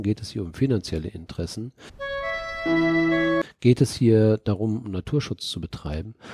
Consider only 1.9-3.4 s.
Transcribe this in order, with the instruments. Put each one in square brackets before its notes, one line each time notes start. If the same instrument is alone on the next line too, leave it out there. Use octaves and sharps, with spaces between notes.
[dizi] C#5
E5
[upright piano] E3
[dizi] C#5